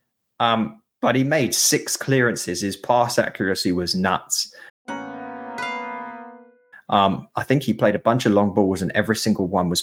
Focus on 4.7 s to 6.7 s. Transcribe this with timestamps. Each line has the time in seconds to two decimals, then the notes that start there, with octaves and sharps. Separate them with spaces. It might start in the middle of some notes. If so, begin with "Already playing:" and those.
4.88 A1 A#3 B3 C#4 F#5 A#5
5.58 B4 F5